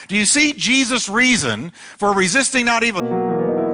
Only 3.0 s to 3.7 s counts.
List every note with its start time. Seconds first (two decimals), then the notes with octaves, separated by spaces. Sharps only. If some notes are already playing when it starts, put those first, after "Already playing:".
Already playing: B2 A#3
3.11 F#3
3.29 E2 A#3
3.39 B3
3.48 E2 D#4
3.57 E4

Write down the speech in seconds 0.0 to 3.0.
Do you see Jesus' reason for resisting not evil?